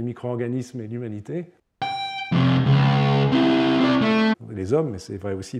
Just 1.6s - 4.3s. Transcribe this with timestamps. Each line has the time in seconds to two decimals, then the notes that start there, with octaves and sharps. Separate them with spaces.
1.82 G5
2.32 F2 C3
2.66 C#2
3.32 C4 E4
3.80 C4 D5
4.01 A3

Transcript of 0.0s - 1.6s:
micro-organismes et l'humanité,